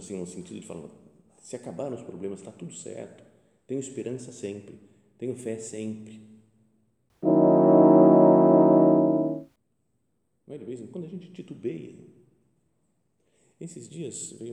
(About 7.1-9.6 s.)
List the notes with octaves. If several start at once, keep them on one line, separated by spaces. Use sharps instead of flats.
D#3 F#3 A#3 C#4 D#4 E4